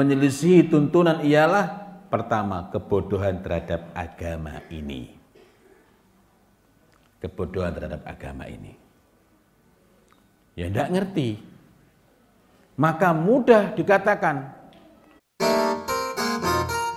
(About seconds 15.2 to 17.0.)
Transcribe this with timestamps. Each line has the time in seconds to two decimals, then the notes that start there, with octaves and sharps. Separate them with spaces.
15.40 G3 A3 A#3 D4 D#4 E5
15.88 C4 A#4
16.17 G#3 A#3 G#4 F#5
16.42 F2 B2 D#4 F4 D#6
16.69 A#4 A#5